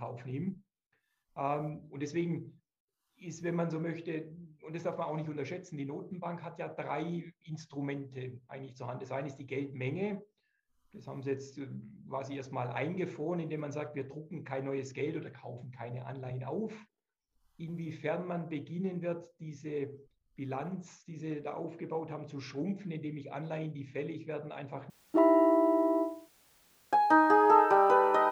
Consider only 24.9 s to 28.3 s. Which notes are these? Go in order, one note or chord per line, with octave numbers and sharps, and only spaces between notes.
D#4 E4 G4 E5 B5
G#5
D#4
G#4
A4
G3
B4
D#5